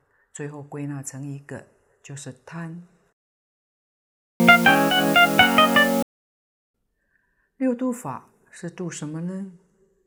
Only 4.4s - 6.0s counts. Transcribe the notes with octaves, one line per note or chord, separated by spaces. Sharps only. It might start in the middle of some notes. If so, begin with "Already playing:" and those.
Already playing: F3 A#3
F5
E3 G#3 C#4 G5
F#5
F5
F#3 A#3 C#4 F#5
D#5
D5